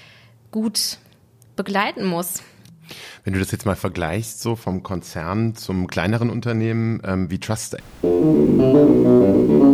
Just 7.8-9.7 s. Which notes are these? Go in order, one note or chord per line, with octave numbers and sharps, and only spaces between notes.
F2
D#3
D2
G1
C3
D3
B1
B2
G2
B1
D2
C#3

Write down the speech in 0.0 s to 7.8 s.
gut begleiten muss. Wenn du das jetzt mal vergleichst, so vom Konzern zum kleineren Unternehmen ähm, wie Trust